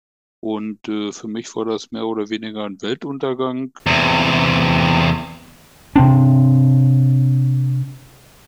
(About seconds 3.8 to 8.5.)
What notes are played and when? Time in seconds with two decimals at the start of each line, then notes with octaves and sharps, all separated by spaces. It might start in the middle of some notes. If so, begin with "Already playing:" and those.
3.86 E2 C3
5.96 C3 C4 D4